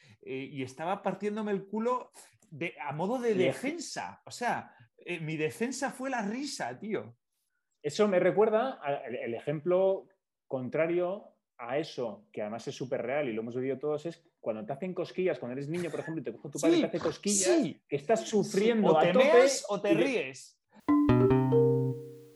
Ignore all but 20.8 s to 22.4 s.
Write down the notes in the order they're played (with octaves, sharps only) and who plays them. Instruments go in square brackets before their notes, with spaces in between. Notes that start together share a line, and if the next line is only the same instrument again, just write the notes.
[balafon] D4
[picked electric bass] B2
[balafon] G4
[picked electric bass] C3
[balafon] A#4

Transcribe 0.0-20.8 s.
Eh, y estaba partiéndome el culo de, a modo de defensa. O sea, eh, mi defensa fue la risa, tío. Eso me recuerda el ejemplo contrario a eso, que además es súper real y lo hemos vivido todos, es cuando te hacen cosquillas, cuando eres niño, por ejemplo, y te coge tu padre y te hace cosquillas, que estás sufriendo o te a o te ríes.